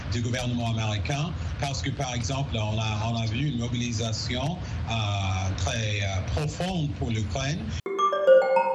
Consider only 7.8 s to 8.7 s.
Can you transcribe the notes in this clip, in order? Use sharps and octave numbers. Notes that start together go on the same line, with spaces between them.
G4
D6
D5
C5
G5
A#5